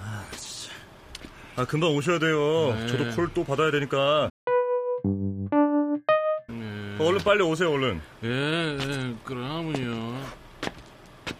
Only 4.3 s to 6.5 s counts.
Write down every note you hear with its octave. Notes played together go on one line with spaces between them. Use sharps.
B4
G2
D4
D#5